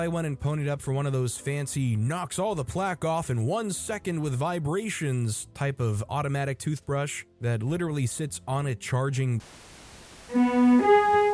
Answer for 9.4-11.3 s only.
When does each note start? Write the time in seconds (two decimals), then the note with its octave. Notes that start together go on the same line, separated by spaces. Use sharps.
10.31 B3
10.83 G#4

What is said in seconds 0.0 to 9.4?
I went and ponied up for one of those fancy knocks all the plaque off in one second with vibrations type of automatic toothbrush that literally sits on a charging